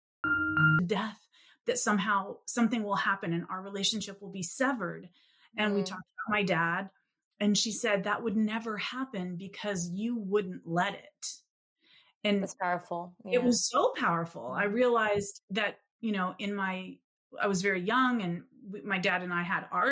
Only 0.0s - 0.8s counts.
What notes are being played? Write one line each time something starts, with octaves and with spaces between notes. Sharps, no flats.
D#4 F6
D#3 F6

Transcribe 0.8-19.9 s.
death that somehow something will happen and our relationship will be severed. And mm. we talked about my dad, and she said that would never happen because you wouldn't let it. And it's powerful. Yeah. It was so powerful. I realized that, you know, in my, I was very young and my dad and I had our